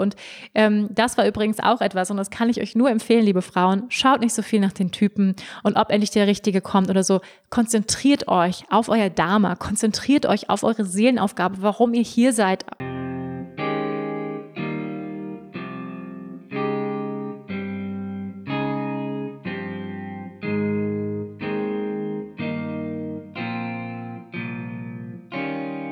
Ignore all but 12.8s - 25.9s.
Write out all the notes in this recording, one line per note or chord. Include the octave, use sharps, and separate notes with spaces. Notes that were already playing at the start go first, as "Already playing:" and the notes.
Already playing: F2 C3 F3 C4
D#3 G#3 C#4 G4
D#2 D#3 G3 A#3 F4
C2 C3 F3
C#3 G#3 D#4 G4
G2 G3 C4
C#3 G#3 D#4 G#4
G2 F3 C4 G4
G#2 D#3 G#3
D#2 D#3 G#3 C4
G2 D#3 A#3 D#4
A#2 F3 C4 F4
C2 A#2 F3
D#3 G3 C#4 F4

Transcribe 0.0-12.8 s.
Und ähm, das war übrigens auch etwas, und das kann ich euch nur empfehlen, liebe Frauen, schaut nicht so viel nach den Typen und ob endlich der Richtige kommt oder so. Konzentriert euch auf euer Dharma, konzentriert euch auf eure Seelenaufgabe, warum ihr hier seid